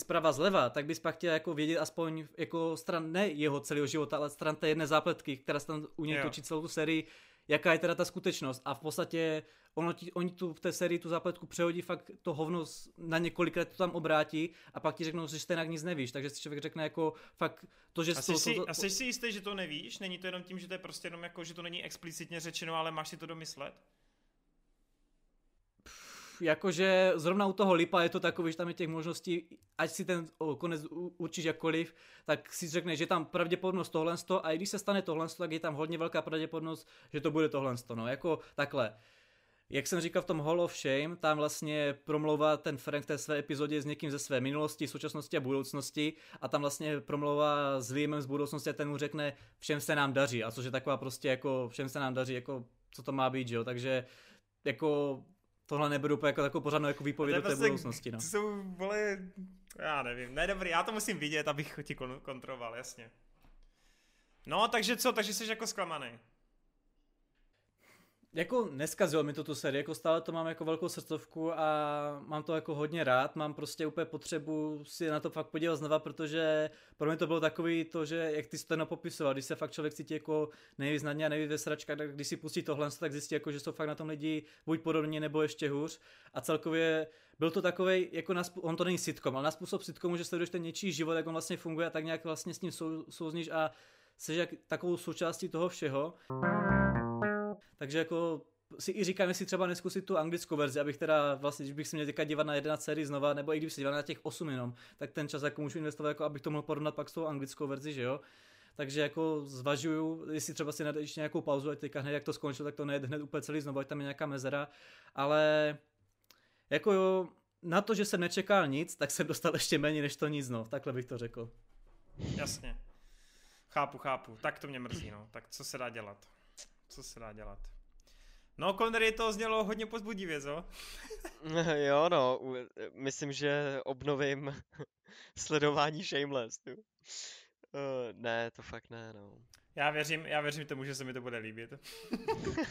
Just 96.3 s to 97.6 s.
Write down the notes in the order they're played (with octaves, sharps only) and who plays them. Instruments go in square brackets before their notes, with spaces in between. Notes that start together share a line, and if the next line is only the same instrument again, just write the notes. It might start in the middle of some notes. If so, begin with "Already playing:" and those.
Already playing: [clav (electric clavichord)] C3
[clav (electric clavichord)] F3 [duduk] G3
[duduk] G#3
G3
[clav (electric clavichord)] C2
A#2
G#3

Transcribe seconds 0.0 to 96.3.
zprava zleva, tak bys pak chtěl jako vědět aspoň jako stran ne jeho celého života, ale stran té jedné zápletky, která se tam u něj točí celou tu sérii, jaká je teda ta skutečnost. A v podstatě ono ti, oni tu v té sérii tu zápletku přehodí fakt to hovno na několik let to tam obrátí a pak ti řeknou, že stejně nic nevíš. Takže si člověk řekne jako fakt to, že... A jsi, to, si, to, a jsi si jistý, že to nevíš? Není to jenom tím, že to je prostě jenom jako, že to není explicitně řečeno, ale máš si to domyslet? Jakože zrovna u toho Lipa je to takový, že tam je těch možností, ať si ten konec určíš jakkoliv, tak si řekne, že tam pravděpodobnost tohle a i když se stane tohle, tak je tam hodně velká pravděpodobnost, že to bude tohle. No, jako takhle. Jak jsem říkal v tom Hall of Shame, tam vlastně promlouvá ten Frank v té své epizodě s někým ze své minulosti, současnosti a budoucnosti a tam vlastně promlouvá s Liamem z budoucnosti a ten mu řekne, všem se nám daří a což je taková prostě jako všem se nám daří, jako co to má být, že jo, takže jako tohle neberu jako takovou pořádnou jako výpověď do té prostě, budoucnosti. No. To jsou, vole, já nevím, ne dobrý, já to musím vidět, abych ti kontroval, jasně. No, takže co, takže jsi jako zklamaný jako neskazilo mi to tu sérii, jako stále to mám jako velkou srdcovku a mám to jako hodně rád, mám prostě úplně potřebu si na to fakt podívat znova, protože pro mě to bylo takový to, že jak ty jsi to popisoval, když se fakt člověk cítí jako nejvíc na a nejvíc ve sračkách, tak když si pustí tohle, tak zjistí jako, že jsou fakt na tom lidi buď podobně nebo ještě hůř. A celkově byl to takový, jako na, on to není sitcom, ale na způsob sitcomu, že sleduješ ten něčí život, jak on vlastně funguje a tak nějak vlastně s ním sou, souzníš a jsi jak takovou součástí toho všeho,